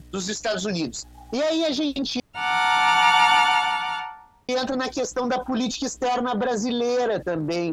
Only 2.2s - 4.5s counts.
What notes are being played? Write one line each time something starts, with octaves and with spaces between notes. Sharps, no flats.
F#5 A5 A#5 D6 F6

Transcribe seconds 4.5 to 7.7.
entra na questão da política externa brasileira também,